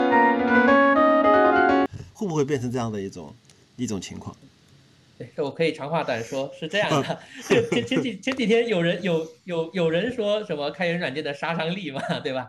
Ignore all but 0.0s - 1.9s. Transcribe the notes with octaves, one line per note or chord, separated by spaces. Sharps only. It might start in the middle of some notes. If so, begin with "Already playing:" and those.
Already playing: B3 C#4 F4
A#3 A#5
B3
A#3 B4
B3
C#4 C#5
D#4 D#5
G#4 D#5
F#4
F4
F#4 F5
C#4